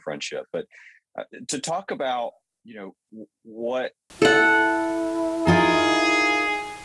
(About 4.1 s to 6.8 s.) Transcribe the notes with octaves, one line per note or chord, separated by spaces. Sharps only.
E4 A4 F#5
D#4 F4 G#4 A#4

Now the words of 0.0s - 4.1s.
friendship. But uh, to talk about you know w- what